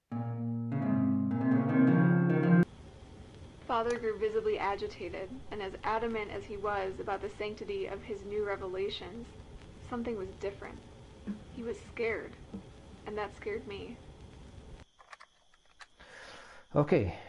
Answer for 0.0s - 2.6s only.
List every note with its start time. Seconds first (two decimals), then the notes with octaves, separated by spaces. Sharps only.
0.12 A#2
0.72 C#3
0.82 G#2 C3
1.31 A#2
1.41 C3
1.51 A#2 C#3
1.69 C3 D#3
1.87 C#3 F3
2.30 D#3
2.43 F3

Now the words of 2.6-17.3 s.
Father grew visibly agitated, and as adamant as he was about the sanctity of his new revelations, something was different. He was scared, and that scared me. Ok,